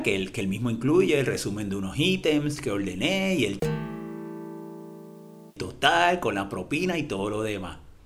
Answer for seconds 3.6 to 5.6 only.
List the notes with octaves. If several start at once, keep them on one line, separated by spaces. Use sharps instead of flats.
G#1 D#3 E3 G3 A3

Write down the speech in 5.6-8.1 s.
total con la propina y todo lo demás.